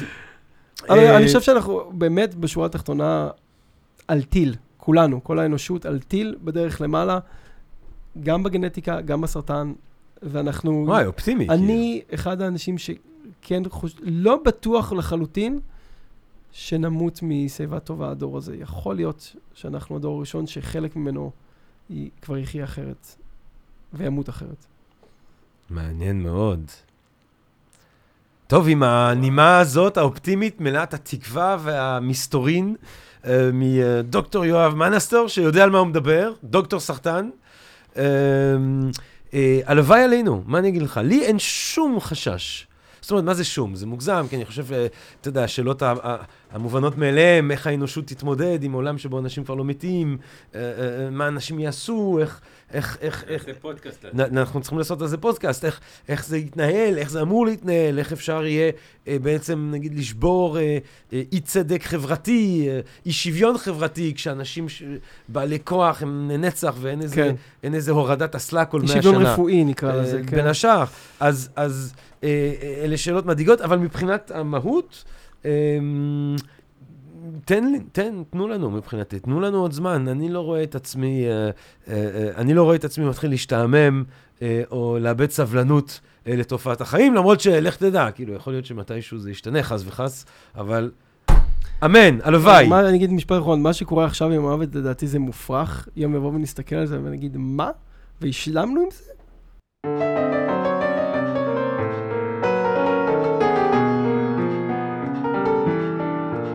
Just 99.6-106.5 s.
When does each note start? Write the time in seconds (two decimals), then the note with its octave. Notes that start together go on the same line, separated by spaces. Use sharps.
99.84 D3
100.00 E5
100.16 C4 D#5
100.32 D5
100.48 F#3 C5
100.65 C#5
100.81 C#4 D5
100.97 D#5
101.13 C3 D5
101.35 C#5
101.46 A#3
101.56 C5
101.78 A2
102.11 A#3
102.42 F#3 B4
102.64 A#4
102.75 C#4
102.86 A#4
103.07 D#3 A4
103.24 A4
103.40 B3 G#4
103.56 G4
103.72 B2 G#4
104.04 A#3
104.38 F3
104.69 B3
105.02 C#3
105.24 A#4
105.34 G3
105.45 A4
105.66 E3
106.00 D4
106.32 A#2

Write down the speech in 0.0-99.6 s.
אני חושב שאנחנו באמת בשורה התחתונה על טיל, כולנו, כל האנושות על טיל בדרך למעלה, גם בגנטיקה, גם בסרטן, ואנחנו... וואי, אופטימי. אני כאילו. אחד האנשים שכן חושב, לא בטוח לחלוטין, שנמות משיבה טובה הדור הזה. יכול להיות שאנחנו הדור הראשון שחלק ממנו היא כבר יחיה אחרת, וימות אחרת. מעניין מאוד. טוב, עם הנימה הזאת, האופטימית, מלאת התקווה והמסתורין, אה, מדוקטור יואב מנסטור, שיודע על מה הוא מדבר, דוקטור סרטן. אה, אה, הלוואי עלינו, מה אני אגיד לך? לי אין שום חשש זאת אומרת, מה זה שום? זה מוגזם, כי אני חושב, אה, אתה יודע, השאלות המובנות מאליהם, איך האנושות תתמודד עם עולם שבו אנשים כבר לא מתים, אה, אה, מה אנשים יעשו, איך... איך, איך, איך... זה פודקאסט. אנחנו צריכים לעשות על זה פודקאסט, איך, איך זה יתנהל, איך זה אמור להתנהל, איך אפשר יהיה אה, בעצם, נגיד, לשבור אה, אה, אי צדק חברתי, אה, אי שוויון חברתי, כשאנשים ש... בעלי כוח הם לנצח ואין איזה, כן. איזה הורדת אסלה כל מאה שנה. אי שוויון רפואי נקרא לזה, אה, כן. בין השאר. אז, אז אה, אה, אלה שאלות מדאיגות, אבל מבחינת המהות, אה, תן לי, תן, תנו לנו מבחינתי, תנו לנו עוד זמן. אני לא רואה את עצמי, אה, אה, אה, אני לא רואה את עצמי מתחיל להשתעמם או לאבד סבלנות לתופעת החיים, למרות שלך תדע, כאילו, יכול להיות שמתישהו זה ישתנה, חס וחס, אבל אמן, הלוואי. מה, אני אגיד משפט אחרון, מה שקורה עכשיו עם המוות, לדעתי זה מופרך. יום יבוא ונסתכל על זה ונגיד, מה? והשלמנו עם זה?